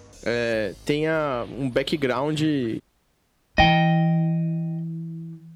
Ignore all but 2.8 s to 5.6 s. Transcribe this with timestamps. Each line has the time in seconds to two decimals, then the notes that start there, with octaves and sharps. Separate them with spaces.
3.58 E3 D#5 G5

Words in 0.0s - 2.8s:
é, tenha um background